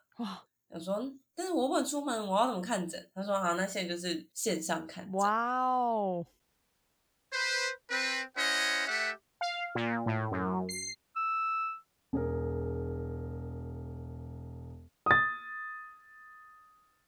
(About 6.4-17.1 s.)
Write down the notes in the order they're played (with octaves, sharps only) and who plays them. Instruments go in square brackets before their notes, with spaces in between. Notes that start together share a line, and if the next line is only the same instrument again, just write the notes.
[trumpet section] B4 C5
C4 B4
C#4 E4 C5 D#5 F#5
A3 G4 E5 F#5
[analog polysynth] F5
A#2
A2
F#2
C7
[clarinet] E6
[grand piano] E1 G#4 A#4
D#6 A6